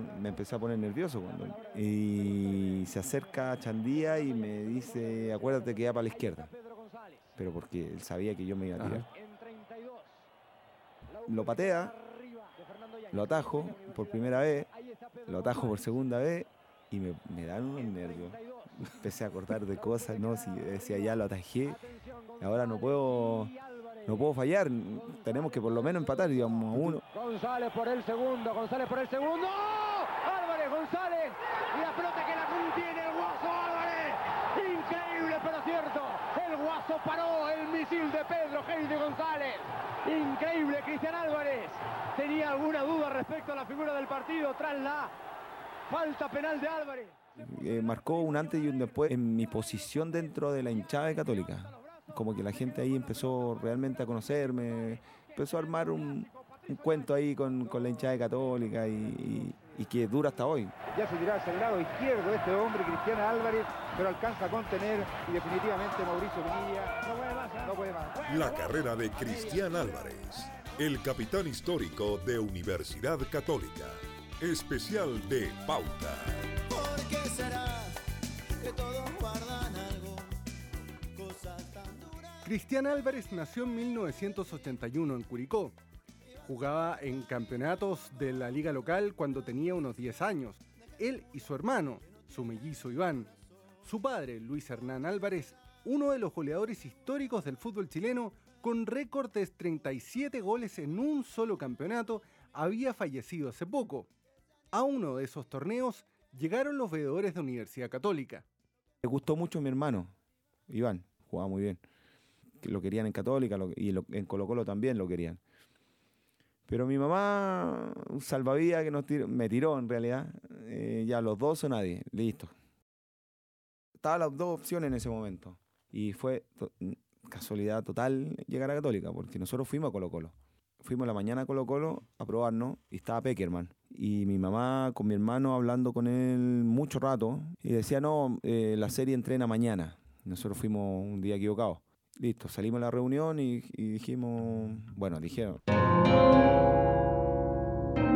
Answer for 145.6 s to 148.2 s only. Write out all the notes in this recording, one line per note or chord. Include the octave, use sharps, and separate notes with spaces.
G#2 B2 F3
C#2 C4
A1 E3
A#2 C4 D#4